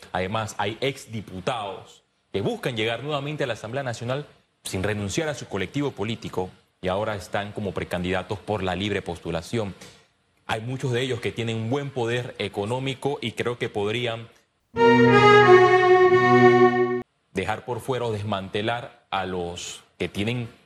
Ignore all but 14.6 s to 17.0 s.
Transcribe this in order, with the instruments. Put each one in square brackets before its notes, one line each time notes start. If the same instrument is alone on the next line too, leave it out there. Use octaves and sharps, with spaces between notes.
[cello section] B2 A#4
G#4
F#4
B2 F#4